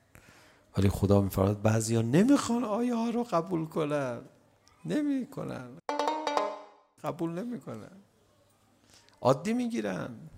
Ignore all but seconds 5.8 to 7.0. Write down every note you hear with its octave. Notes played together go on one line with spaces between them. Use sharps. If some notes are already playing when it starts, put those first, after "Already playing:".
D4
D4
D#4
D4
G#3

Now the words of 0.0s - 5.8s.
ولی خدا میفرماید بعضیا نمیخوان آیه ها رو قبول کنن. نمیکنن.